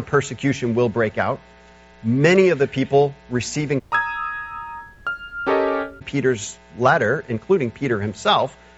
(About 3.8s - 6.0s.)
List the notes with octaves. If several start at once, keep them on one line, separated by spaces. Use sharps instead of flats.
A#5 D#6 E6 G#6
F6
C#4 G4 A4 A#4 C#5 D#5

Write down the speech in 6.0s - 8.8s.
Peter's letter, including Peter himself,